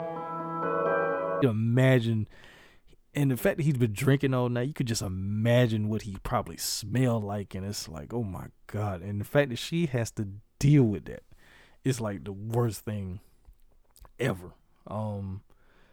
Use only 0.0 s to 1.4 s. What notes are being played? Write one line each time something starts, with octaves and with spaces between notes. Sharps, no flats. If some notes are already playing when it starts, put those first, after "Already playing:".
Already playing: E3
E4
E4
F#2 B4
E3 G4
F#2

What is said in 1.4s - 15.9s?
imagine. And the fact that he's been drinking all night, you could just imagine what he probably smelled like, and it's like, oh my god! And the fact that she has to deal with that, it's like the worst thing ever. Um,